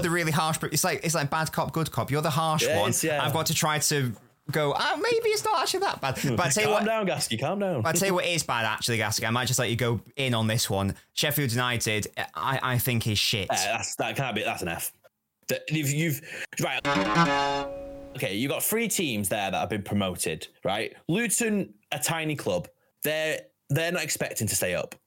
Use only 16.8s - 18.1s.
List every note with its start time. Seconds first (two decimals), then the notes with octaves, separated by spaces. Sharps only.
16.85 C#3
16.95 F#2
17.05 G#2
17.15 E3
17.25 C#3